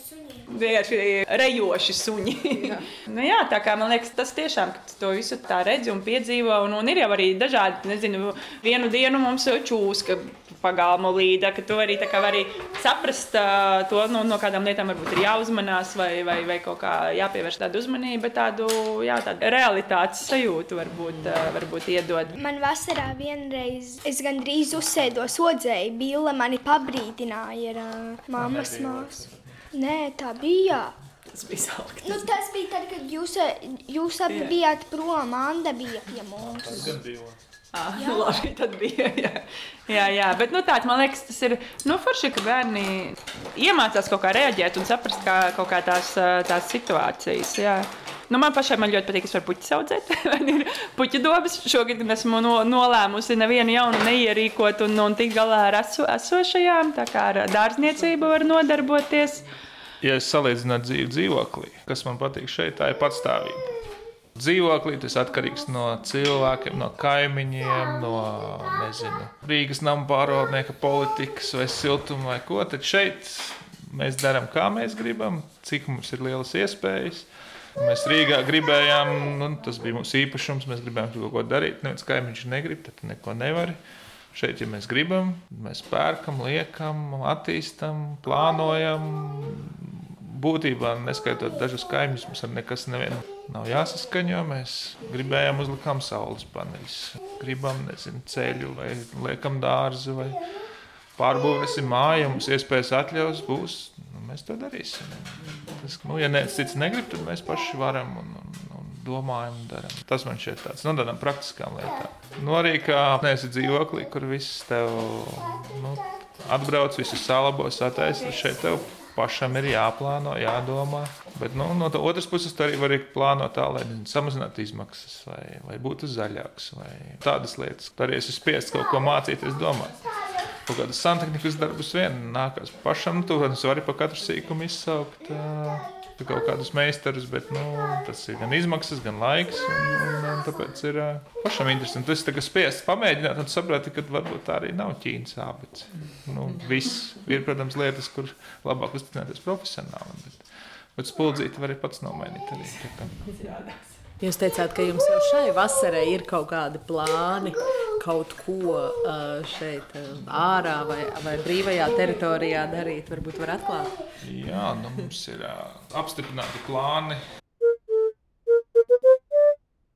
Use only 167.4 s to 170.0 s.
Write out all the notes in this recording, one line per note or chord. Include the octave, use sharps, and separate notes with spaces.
A#4
A4
A#4
A#4
B4
C5
D5